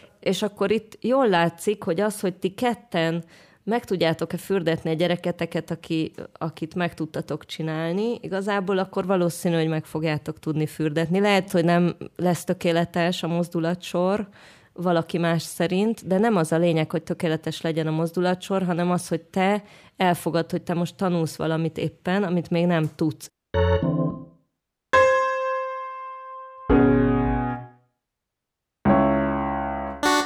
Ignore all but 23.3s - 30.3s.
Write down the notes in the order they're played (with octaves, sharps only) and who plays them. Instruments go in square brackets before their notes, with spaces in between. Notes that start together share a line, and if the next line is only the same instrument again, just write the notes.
[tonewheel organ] F2 A4 C#5 A#5 F#6
D3 E3 C4
[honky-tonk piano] C5 [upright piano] G#6
[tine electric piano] G#1 [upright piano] B2 C#4 G#4
[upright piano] C#2 E4 C#5
[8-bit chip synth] D4 F#4